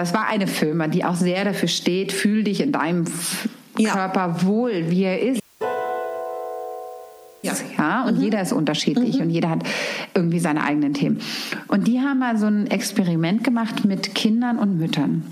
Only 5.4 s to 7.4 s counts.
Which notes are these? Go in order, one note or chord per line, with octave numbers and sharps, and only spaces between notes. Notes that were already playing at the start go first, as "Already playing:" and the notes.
F4 A4 B4 C5 E5 F#5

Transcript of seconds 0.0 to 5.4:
es war eine Firma, die auch sehr dafür steht, fühl dich in deinem ja. Körper wohl, wie er ist.